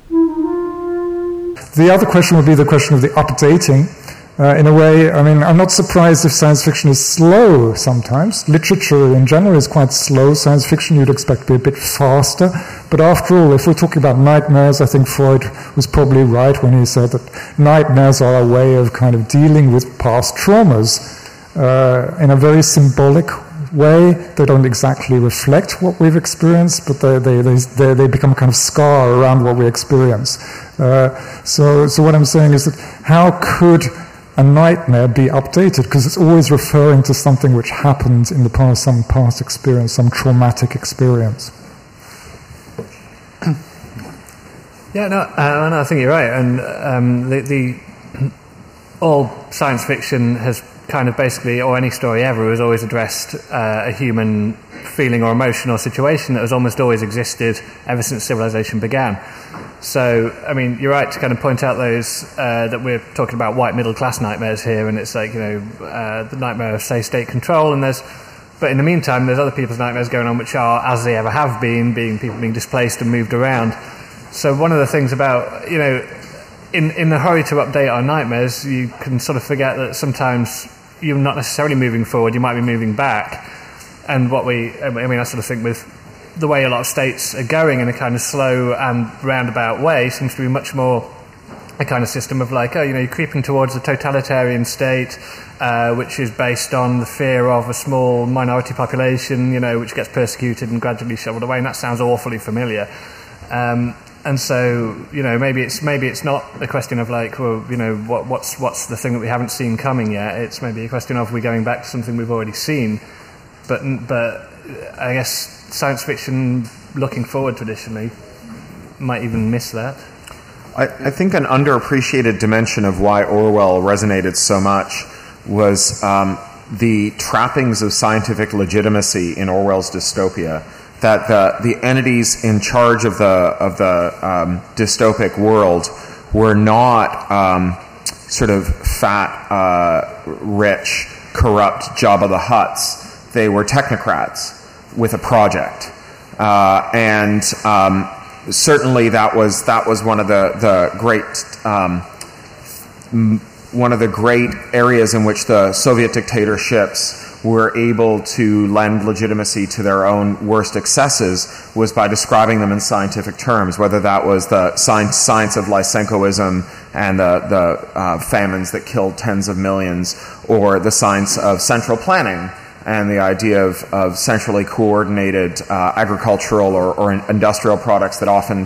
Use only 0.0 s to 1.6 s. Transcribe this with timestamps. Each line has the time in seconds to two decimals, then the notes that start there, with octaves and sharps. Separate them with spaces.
0.10 E4
0.26 D#4
0.42 F4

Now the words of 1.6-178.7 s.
the other question would be the question of the updating. Uh, in a way, I mean, I'm not surprised if science fiction is slow sometimes. Literature in general is quite slow. Science fiction you'd expect to be a bit faster. But after all, if we're talking about nightmares, I think Freud was probably right when he said that nightmares are a way of kind of dealing with past traumas uh, in a very symbolic way. They don't exactly reflect what we've experienced, but they, they, they, they become a kind of scar around what we experience. Uh, so, so what I'm saying is that how could a nightmare be updated because it's always referring to something which happened in the past, some past experience, some traumatic experience. Yeah, no, uh, no, I think you're right, and um, the, the all science fiction has kind of basically, or any story ever, has always addressed uh, a human feeling or emotion or situation that has almost always existed ever since civilization began. So, I mean, you're right to kind of point out those uh, that we're talking about white middle class nightmares here, and it's like, you know, uh, the nightmare of, say, state control, and there's, but in the meantime, there's other people's nightmares going on which are, as they ever have been, being people being displaced and moved around. So, one of the things about, you know, in, in the hurry to update our nightmares, you can sort of forget that sometimes you're not necessarily moving forward, you might be moving back. And what we, I mean, I sort of think with the way a lot of states are going in a kind of slow and roundabout way seems to be much more a kind of system of like, oh, you know, you're creeping towards a totalitarian state, uh, which is based on the fear of a small minority population, you know, which gets persecuted and gradually shoveled away, and that sounds awfully familiar. Um, and so, you know, maybe it's maybe it's not a question of like, well, you know, what, what's what's the thing that we haven't seen coming yet? It's maybe a question of we're going back to something we've already seen, but but I guess science fiction looking forward traditionally might even miss that. I, I, think an underappreciated dimension of why Orwell resonated so much was um, the trappings of scientific legitimacy in Orwell's dystopia. That the, the entities in charge of the, of the um, dystopic world were not um, sort of fat, uh, rich, corrupt Jabba the Hutts. They were technocrats with a project. Uh, and um, certainly that was, that was one of the, the great um, one of the great areas in which the Soviet dictatorships were able to lend legitimacy to their own worst excesses was by describing them in scientific terms, whether that was the science, science of Lysenkoism and the, the uh, famines that killed tens of millions, or the science of central planning and the idea of, of centrally coordinated uh, agricultural or, or, industrial products that often